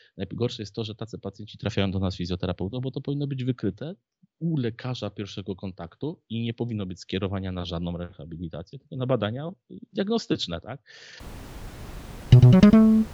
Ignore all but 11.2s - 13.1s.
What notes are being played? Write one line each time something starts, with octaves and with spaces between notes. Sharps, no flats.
B2
B2
F#3
G#3
A3